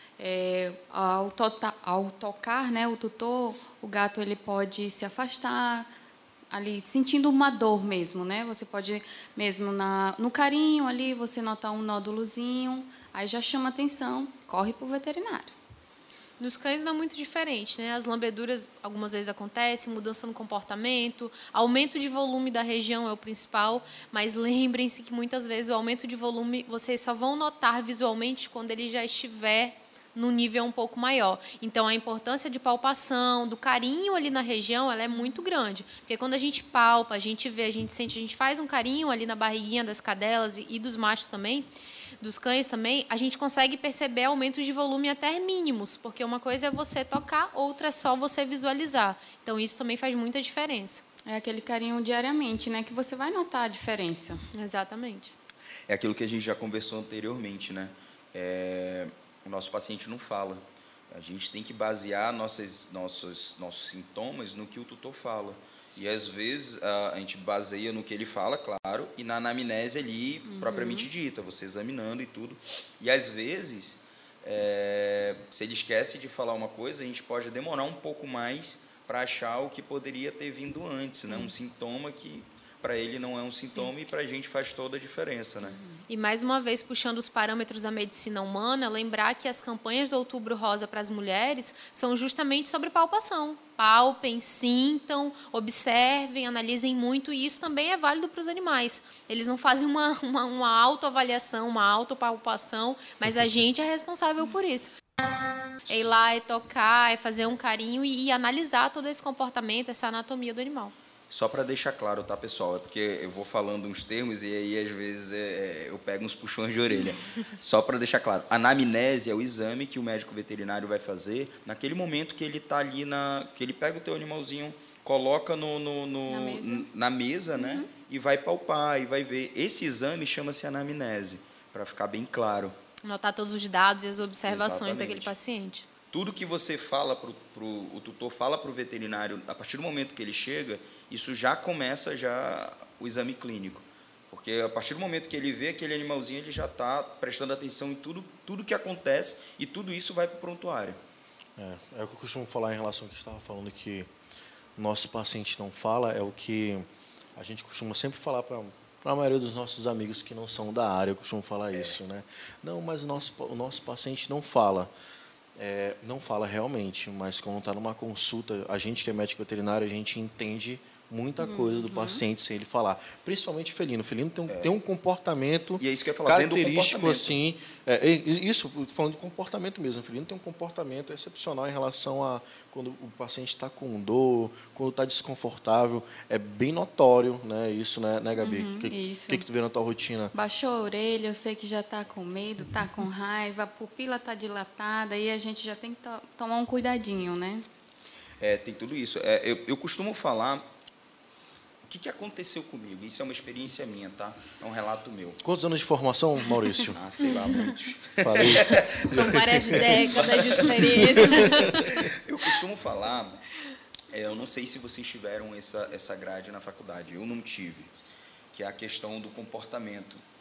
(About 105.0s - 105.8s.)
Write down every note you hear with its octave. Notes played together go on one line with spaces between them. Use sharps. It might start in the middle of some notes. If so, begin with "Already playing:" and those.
C4
C4